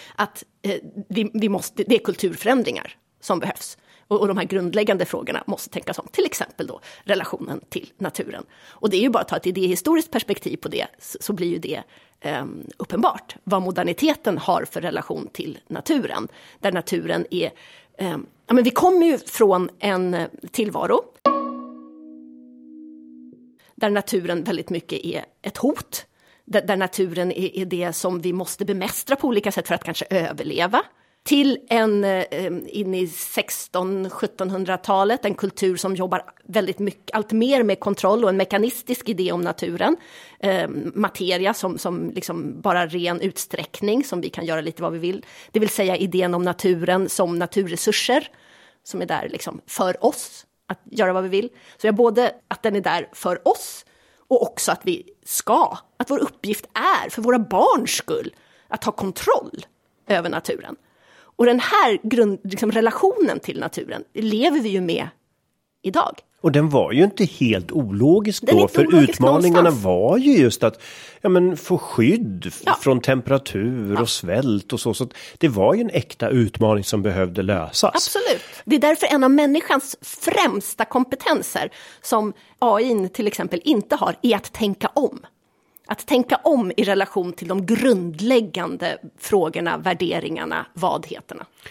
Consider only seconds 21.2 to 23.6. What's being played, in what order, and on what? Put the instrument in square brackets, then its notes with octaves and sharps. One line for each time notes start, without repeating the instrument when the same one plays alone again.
[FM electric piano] B3 D#4 [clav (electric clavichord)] C#5